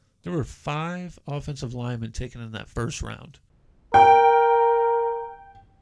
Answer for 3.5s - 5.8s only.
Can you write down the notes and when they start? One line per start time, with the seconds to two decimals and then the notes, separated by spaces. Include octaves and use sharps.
3.94 A#4 G5